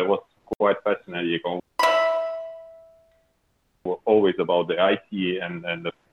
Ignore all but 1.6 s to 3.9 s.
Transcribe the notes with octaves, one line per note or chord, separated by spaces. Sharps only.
E5 B5